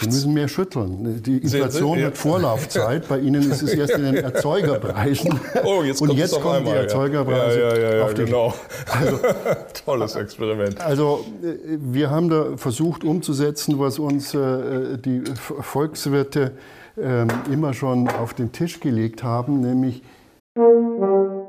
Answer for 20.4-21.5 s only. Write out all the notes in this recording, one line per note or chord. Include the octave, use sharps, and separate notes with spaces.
A#3
G3